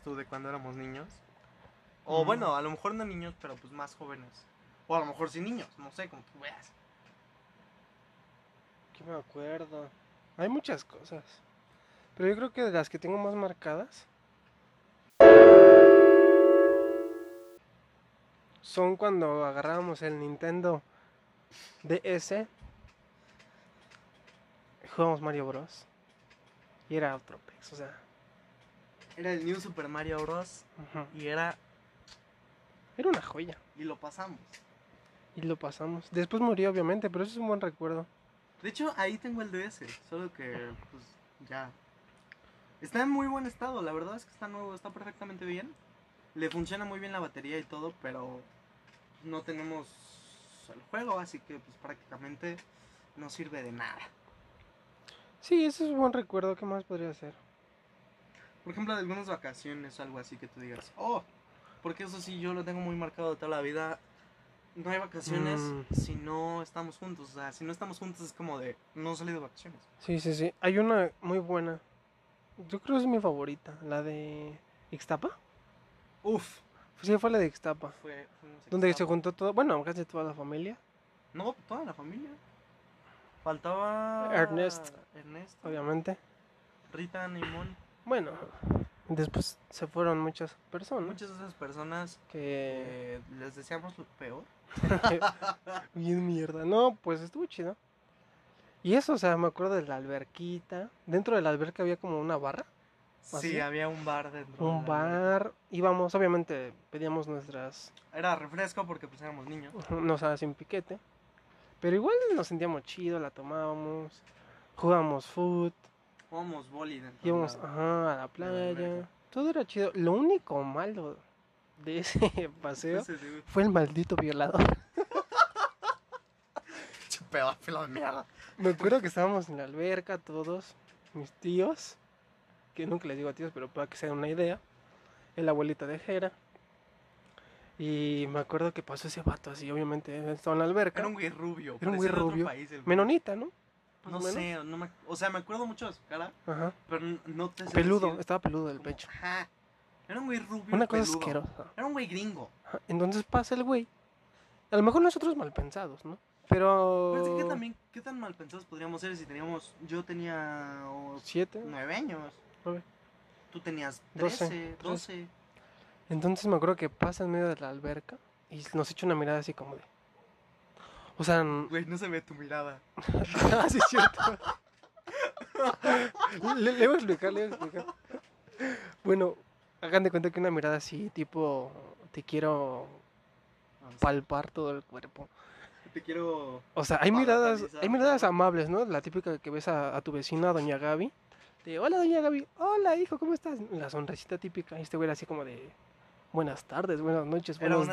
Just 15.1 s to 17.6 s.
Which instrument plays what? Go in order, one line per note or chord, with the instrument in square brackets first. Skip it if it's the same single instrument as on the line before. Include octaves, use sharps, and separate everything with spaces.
[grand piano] E4 F4 G4 A4 C#5 E5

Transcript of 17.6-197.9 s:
son cuando agarrábamos el Nintendo DS. Jugábamos Mario Bros. Y era otro pex, o sea. Era el New Super Mario Bros. Y era. Era una joya. Y lo pasamos. Y lo pasamos. Después murió, obviamente, pero eso es un buen recuerdo. De hecho, ahí tengo el DS, solo que, pues, ya. Está en muy buen estado, la verdad es que está nuevo, está perfectamente bien. Le funciona muy bien la batería y todo, pero no tenemos el juego, así que, pues, prácticamente no sirve de nada. Sí, ese es un buen recuerdo. ¿Qué más podría ser? Por ejemplo, de algunas vacaciones o algo así que tú digas, oh, porque eso sí, yo lo tengo muy marcado de toda la vida. No hay vacaciones Mm. si no estamos juntos, o sea, si no estamos juntos es como de, no salí de vacaciones. Sí, sí, sí. Hay una muy buena. Yo creo que es mi favorita. La de Ixtapa. Uf, Sí, fue la de Ixtapa. fue... Donde se juntó todo, bueno, casi toda la familia, No, toda la familia. Faltaba. Ernest. Ernest. obviamente. Rita, Nimón. Bueno, después se fueron muchas personas Muchas de esas personas que... eh, les deseamos lo peor. Bien mierda. No, pues estuvo chido. Y eso, o sea, me acuerdo de la alberquita. Dentro de la alberca había como una barra. ¿Ah, Sí, había un bar dentro. Un de bar. Íbamos, obviamente, pedíamos nuestras... Era refresco porque pues éramos niños. No sabía sin piquete. Pero igual nos sentíamos chido, la tomábamos. Jugábamos foot. Jugamos boli dentro. de Íbamos la- ajá, a la playa. Todo era chido. Lo único malo de ese paseo Sí, sí, sí. fue el maldito violador. Che, pedófilo de mierda. Me acuerdo que estábamos en la alberca todos, mis tíos, que nunca les digo a tíos, pero para que se den una idea, el abuelito de Jera. Y me acuerdo que pasó ese vato así, obviamente, estaba en la alberca. Era un güey rubio. Era un güey rubio. país, el güey. Menonita, ¿no? No menos. sé, no me... o sea, me acuerdo mucho de su cara, Ajá. pero no te sé Peludo, decir estaba peludo del pecho. Ajá. Era un güey rubio. Una cosa peludo. asquerosa. Era un güey gringo. Ajá, Entonces pasa el güey. A lo mejor nosotros mal pensados, ¿no? Pero... Pues, ¿qué, también, ¿Qué tan mal pensados podríamos ser si teníamos... Yo tenía oh, ¿Siete? nueve años. Nueve. Tú tenías Doce, 13, 12. Entonces me acuerdo que pasa en medio de la alberca y nos echa una mirada así como de... O sea, Güey, no se ve tu mirada. ah, sí es cierto. le, le voy a explicar, le voy a explicar. Bueno, hagan de cuenta que una mirada así, tipo, te quiero palpar todo el cuerpo. Te quiero... O sea, hay miradas, hay miradas amables, ¿no? La típica que ves a, a tu vecina, doña Gaby. De, hola, doña Gaby. Hola, hijo, ¿cómo estás? La sonrisita típica. Y este güey era así como de, buenas tardes, buenas noches, Era buenos una